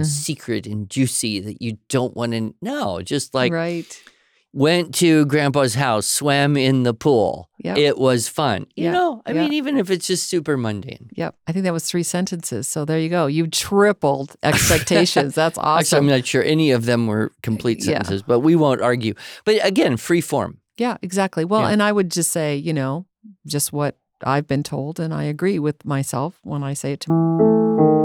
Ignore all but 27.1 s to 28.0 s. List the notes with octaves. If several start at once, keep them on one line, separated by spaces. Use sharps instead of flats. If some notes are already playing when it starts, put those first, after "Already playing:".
Already playing: E3
A3
D#3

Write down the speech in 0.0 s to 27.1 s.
secret and juicy that you don't want to know. Just like right. went to grandpa's house, swam in the pool. Yep. It was fun. You Yeah, know, I yeah. mean, even if it's just super mundane. Yep. I think that was three sentences. So there you go. You tripled expectations. That's awesome. Actually, I'm not sure any of them were complete Yeah. sentences, but we won't argue. But again, free form. yeah, exactly. Well, Yeah. and I would just say, you know, just what I've been told, and I agree with myself when I say it to